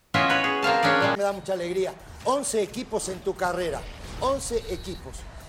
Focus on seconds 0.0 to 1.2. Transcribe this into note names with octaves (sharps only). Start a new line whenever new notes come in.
B3 C#4 E4 F4 D#5 E5
F#4 B4 C#5
G#4
A#3 C4 F5 A5
C#4 D4 G#4 D5
A#2 G3 G#3